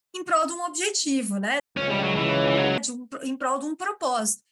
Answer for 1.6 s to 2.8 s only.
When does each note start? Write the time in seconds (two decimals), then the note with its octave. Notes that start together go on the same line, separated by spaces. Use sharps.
1.77 C#2 C#3 C#4
1.91 G3
2.03 F#3
2.16 E3
2.48 E3
2.57 F#3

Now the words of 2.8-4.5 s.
De um, em prol de um propósito.